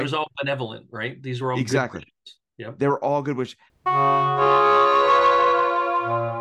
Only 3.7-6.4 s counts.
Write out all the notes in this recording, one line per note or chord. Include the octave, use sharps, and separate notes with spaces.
C#3 F#4
F4 G#4 C#5
B4
A#2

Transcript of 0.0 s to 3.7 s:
was all benevolent, right? These were all good Exactly. wishes. Yep. they were all good wish